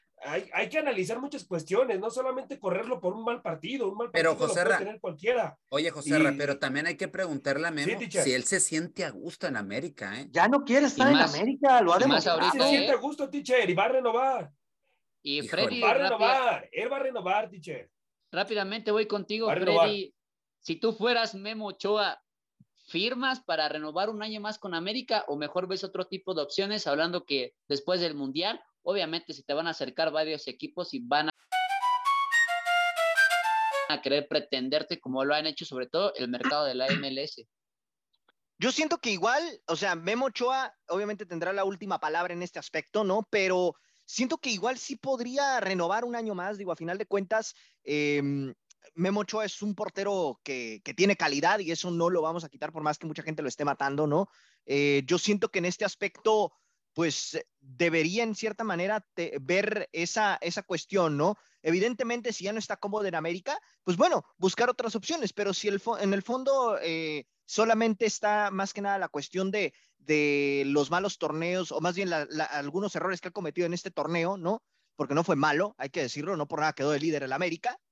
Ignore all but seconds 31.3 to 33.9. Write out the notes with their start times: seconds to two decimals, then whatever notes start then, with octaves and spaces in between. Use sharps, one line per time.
31.52 F#5
31.69 G5
31.82 B5
32.05 C#6
32.31 A#6
32.48 F5
32.65 F5
32.97 E5
33.16 G6
33.30 F5
33.44 A5
33.72 C#5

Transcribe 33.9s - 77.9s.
a querer pretenderte como lo han hecho sobre todo el mercado de la MLS? Yo siento que igual, o sea, Memo Ochoa obviamente tendrá la última palabra en este aspecto, ¿no? Pero siento que igual sí podría renovar un año más, digo, a final de cuentas, eh, Memo Ochoa es un portero que, tiene calidad y eso no lo vamos a quitar por más que mucha gente lo esté matando, ¿no? Eh, yo siento que en este aspecto, pues debería en cierta manera ver esa, esa cuestión, ¿no? Evidentemente, si ya no está cómodo en América, pues bueno, buscar otras opciones, pero si el en el fondo eh, solamente está más que nada la cuestión de, de los malos torneos, o más bien algunos errores que ha cometido en este torneo, ¿no? Porque no fue malo, hay que decirlo, no por nada quedó de líder en América,